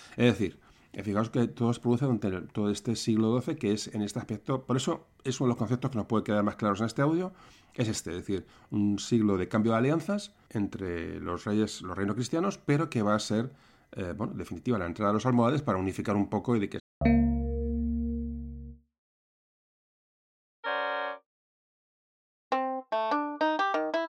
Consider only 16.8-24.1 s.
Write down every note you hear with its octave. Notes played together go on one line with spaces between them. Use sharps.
C#2 A#3
C#4 F#4 A#4 C5 D5
C4
A3
D4
D#4
G4
D#3
E4